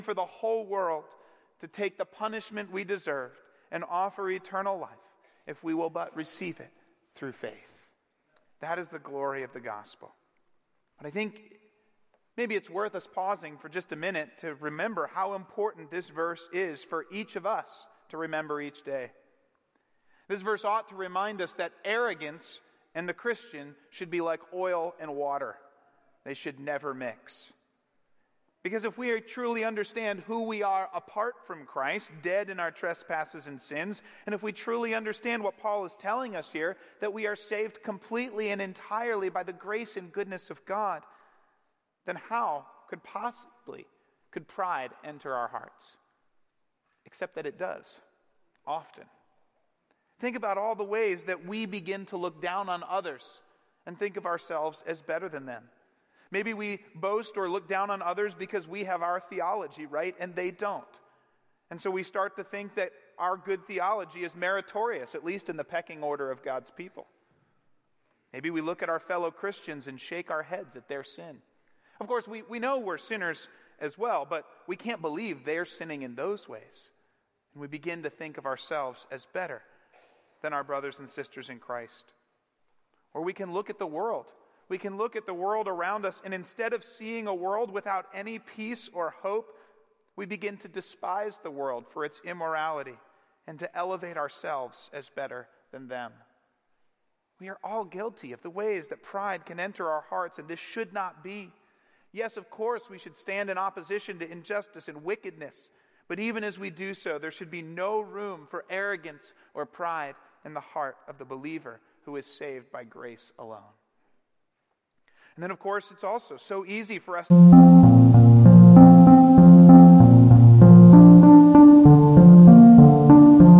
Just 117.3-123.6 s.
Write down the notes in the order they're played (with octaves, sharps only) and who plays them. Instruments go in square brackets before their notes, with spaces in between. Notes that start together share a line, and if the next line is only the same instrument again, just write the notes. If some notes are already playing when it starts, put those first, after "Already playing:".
Already playing: [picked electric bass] F3
C4
A#2
A#2
F3
C4
C4
F3
C4
A#2
A#2
F3
D4
D4
D4
D3
F3
A#3
D3
D4
F3